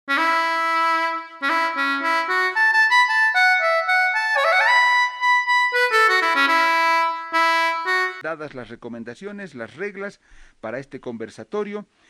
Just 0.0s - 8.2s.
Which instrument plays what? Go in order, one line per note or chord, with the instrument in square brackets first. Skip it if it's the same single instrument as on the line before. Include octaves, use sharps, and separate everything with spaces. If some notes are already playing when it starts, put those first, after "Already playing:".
[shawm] C#4
E4
C#4
E4
C#4
E4
F#4
A5
A5
B5
A5
F#5
E5
F#5
A5
C#5
E5
F#5
A5
B5
B5
B5
B4
A4
F#4
E4
C#4
E4
E4
F#4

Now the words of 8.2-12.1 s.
dadas las recomendaciones, las reglas para este conversatorio